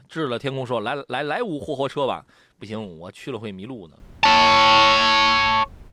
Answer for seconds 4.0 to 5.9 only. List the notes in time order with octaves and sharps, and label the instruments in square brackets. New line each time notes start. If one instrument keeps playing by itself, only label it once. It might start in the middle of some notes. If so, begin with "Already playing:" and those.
[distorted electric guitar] C#5 A5